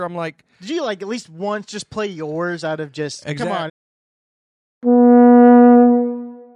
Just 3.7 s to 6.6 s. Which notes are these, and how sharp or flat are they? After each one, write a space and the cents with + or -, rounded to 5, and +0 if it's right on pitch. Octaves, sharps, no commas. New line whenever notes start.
B3 -30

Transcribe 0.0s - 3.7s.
I'm like, Did you like at least once just play yours out of just Exact- come on?